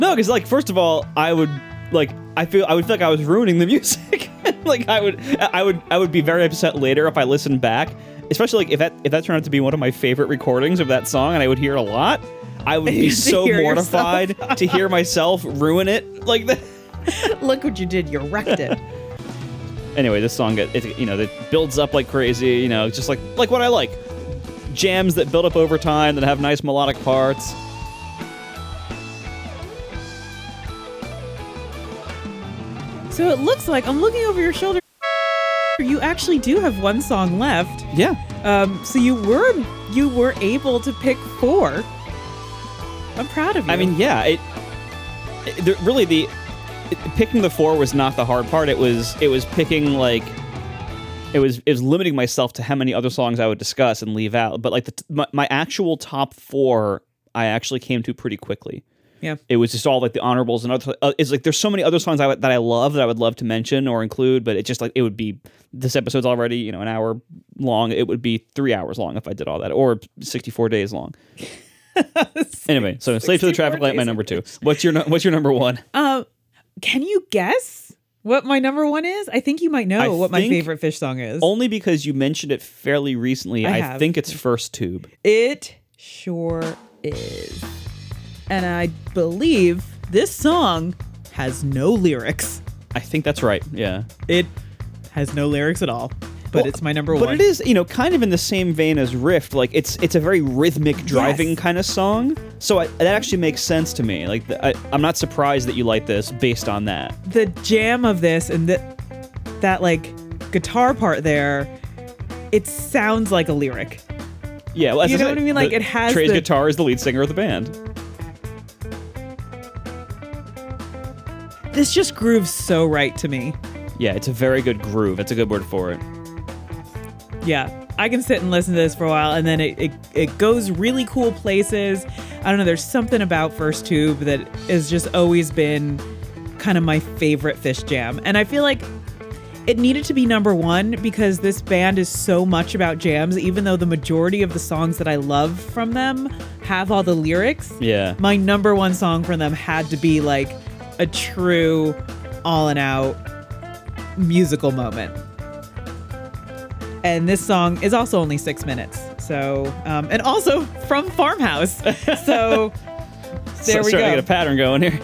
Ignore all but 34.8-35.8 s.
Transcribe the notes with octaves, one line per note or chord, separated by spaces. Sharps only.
C#5 E5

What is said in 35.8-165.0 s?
You actually do have one song left. Yeah. Um, so you were you were able to pick four. I'm proud of you. I mean, yeah, it, it the, really the it, picking the four was not the hard part. It was it was picking like it was it was limiting myself to how many other songs I would discuss and leave out. But like the, my, my actual top four, I actually came to pretty quickly. yeah. It was just all like the honorables and other. Uh, it's like there's so many other songs I, that I love that I would love to mention or include, but it just like it would be this episode's already you know an hour long. It would be three hours long if I did all that, or 64 days long. anyway, so slave to the traffic light, my number two. What's your what's your number one? Uh, can you guess what my number one is? I think you might know I what my favorite Phish song is. Only because you mentioned it fairly recently. I I, think it's first tube. It sure is. And I believe this song has no lyrics. I think that's right. Yeah. It has no lyrics at all, but Well, it's my number but one. But it is, you know, kind of in the same vein as Rift. Like it's it's a very rhythmic driving Yes. kind of song. So I, that actually makes sense to me. Like the, I, I'm not surprised that you like this based on that. the jam of this and that that like guitar part there, it sounds like a lyric. Yeah, well, as You know what I mean? Like, it has Trey's the- guitar is the lead singer of the band. This just grooves so right to me. Yeah, it's a very good groove. That's a good word for it. Yeah. I can sit and listen to this for a while and then it, it, it goes really cool places. I don't know, there's something about First Tube that has just always been kind of my favorite Phish jam. And I feel like it needed to be number one because this band is so much about jams, even though the majority of the songs that I love from them have all the lyrics. Yeah. My number one song from them had to be like a true all and out musical moment. And this song is also only six minutes. So, um, and also from Farmhouse. So there so, we starting to get a pattern going here.